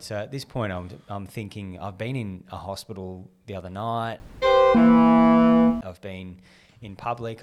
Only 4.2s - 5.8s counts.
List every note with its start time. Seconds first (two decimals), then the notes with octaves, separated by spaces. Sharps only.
4.43 G4 B4 C5
4.75 E3 A#3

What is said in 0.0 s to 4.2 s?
So at this point, I'm, I'm thinking I've been in a hospital the other night.